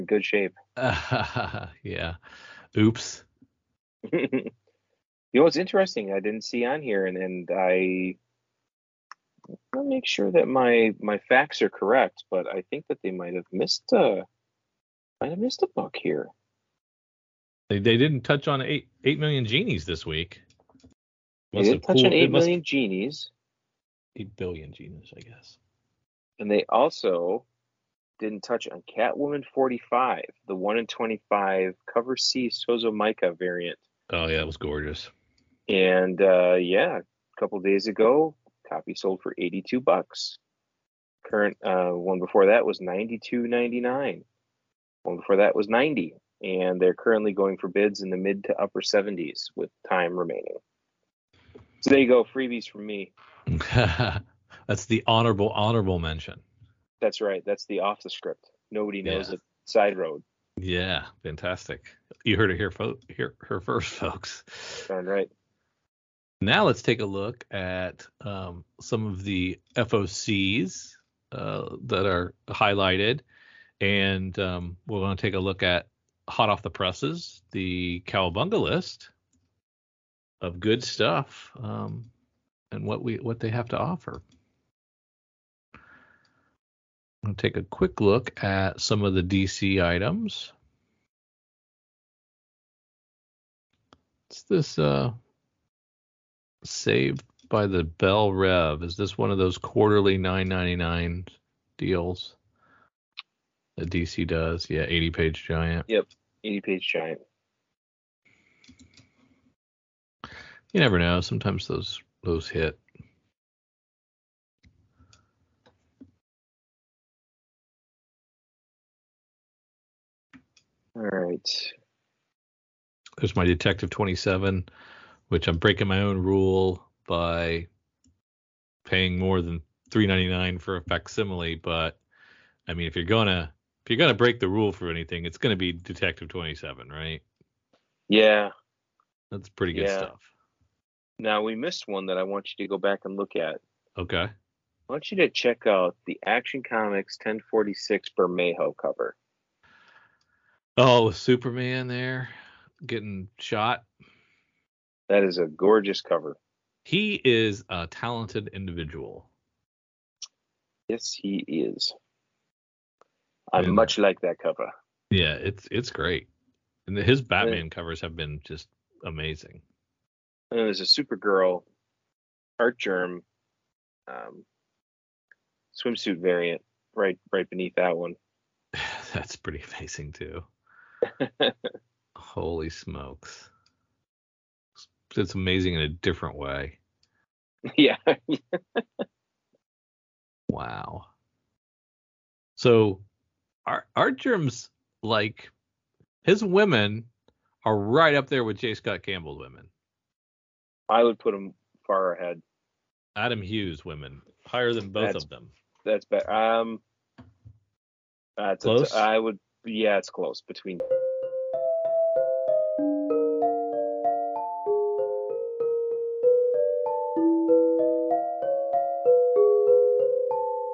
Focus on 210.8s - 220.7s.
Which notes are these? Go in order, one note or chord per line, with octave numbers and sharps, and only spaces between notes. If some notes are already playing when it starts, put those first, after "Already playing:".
Already playing: C5
C5
C5
E5
E5
C5
D#5
D4
A#4
F5
D5
F5
A5
G#4
C5
A#4
A#4
A#4
B4
D5
A5
E4
B4
D#5
F5
C#5
F5
B4
G#4
B4
C5
A5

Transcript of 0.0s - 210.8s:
in good shape. yeah. Oops. you know what's interesting? I didn't see on here, and and I I'll make sure that my my facts are correct, but I think that they might have missed uh might have missed a book here. They, they didn't touch on eight eight million genies this week. They Must did have touch on eight million genies, eight billion genies, I guess. and they also didn't touch on Catwoman 45, the one in 25 cover C Sozomaika variant. Oh yeah, it was gorgeous. And uh, yeah, a couple days ago, copy sold for 82 bucks. Current uh, one before that was 92.99. One before that was 90, and they're currently going for bids in the mid to upper 70s with time remaining. So there you go, freebies from me. That's the honorable honorable mention. That's right. That's the off the script. Nobody knows Yeah. it. Side road. Yeah, fantastic. You heard it here, fo- here, her first, folks. Darn right. Now let's take a look at um, some of the FOCs uh, that are highlighted, and um, we're going to take a look at hot off the presses, the Cowabunga list of good stuff um, and what we what they have to offer. I'm going to take a quick look at some of the DC items. It's this uh, saved by the Bell Rev. Is this one of those quarterly 9.99 deals that DC does? Yeah, 80 page giant. Yep, 80 page giant. You never know. Sometimes those those hit. All right. There's my Detective 27, which I'm breaking my own rule by paying more than 3.99 for a facsimile. But I mean, if you're gonna if you're gonna break the rule for anything, it's gonna be Detective 27, right? Yeah. That's pretty good Yeah. stuff. Now we missed one that I want you to go back and look at. Okay. I want you to check out the Action Comics 1046 Bermejo cover. Oh, Superman there getting shot. That is a gorgeous cover. He is a talented individual. Yes, he is. I And- much like that cover. Yeah, it's it's great. And his Batman covers have been just amazing. And then there's a Supergirl Artgerm um, swimsuit variant right right beneath that one. That's pretty amazing too. Holy smokes. It's amazing in a different way. yeah. Wow. So Art Artgerm's like his women are right up there with J. Scott Campbell's women. I would put him far ahead. Adam Hughes women higher than both That's- of them. That's better. Um, that's Close? I would. Yeah, it's close between